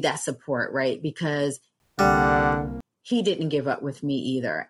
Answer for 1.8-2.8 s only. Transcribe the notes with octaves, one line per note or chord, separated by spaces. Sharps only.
C2 D3 G3 A#3 F#5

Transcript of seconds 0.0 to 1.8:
that support, right? Because